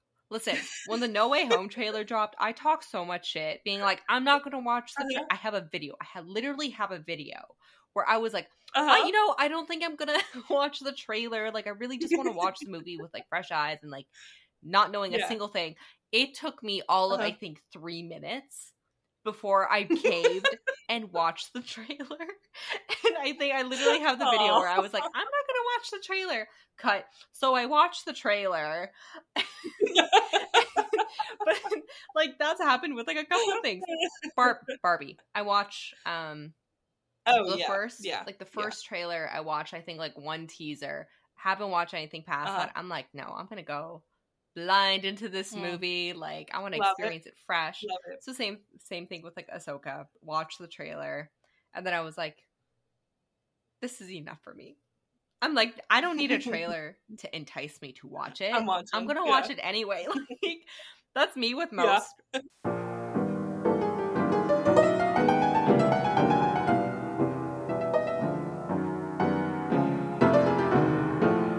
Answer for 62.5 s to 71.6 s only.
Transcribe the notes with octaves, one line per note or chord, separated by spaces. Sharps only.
A#1 A#2 F3 A#3
G#1 G2 D#3 G3 B3
G#1 G#2 E3 G3 A#3 A4
G#4
G4
F#1 F#2 D#3 G3 A#3 G4
G#4
D5
B1 A2 F#3 D5
D#5
E5
F5
D#2 D#3 G#3 B3 F#5
G5
G#5
A5
C#2 C3 E3 G3 A#3
E5
F#5
G#5
F1 D#2 D3 F#3 A#3 G5
G#5
G#5
F#5
C2 B2 G3 F5
F#1 E2 C3
E2 B2 G3 B3 E5
E5
D#5
E5
E1 D2 D3 F3
F#2 D#3 F#3
F#2 D#3 G3 B3 F#5
D2 C#3 F3 G#3
F#1 F2 C3 F3 A3 E5
D5
G#4
G4
E1 D2 C3 D#3 F#4
A#1 A2 F3 A3